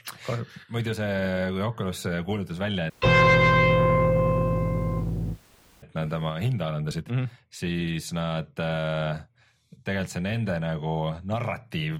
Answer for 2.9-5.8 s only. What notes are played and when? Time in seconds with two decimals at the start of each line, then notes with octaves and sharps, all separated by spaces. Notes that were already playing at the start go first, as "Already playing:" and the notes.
3.03 G#1 B2 E3 C5